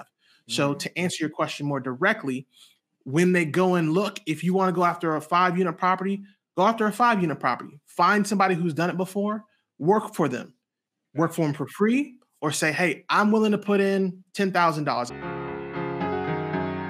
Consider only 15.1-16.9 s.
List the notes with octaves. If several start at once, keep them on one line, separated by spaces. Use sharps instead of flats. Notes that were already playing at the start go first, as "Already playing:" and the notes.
Already playing: C#2 F#4
C#3 F3
C#2
C#3 F3
F#2 G#4
F#4
D#3 G#4
F#2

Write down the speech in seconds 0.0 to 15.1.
Mm-hmm. So, to answer your question more directly, when they go and look, if you want to go after a five unit property, go after a five unit property. Find somebody who's done it before, work for them, work for them for free, or say, hey, I'm willing to put in $10,000.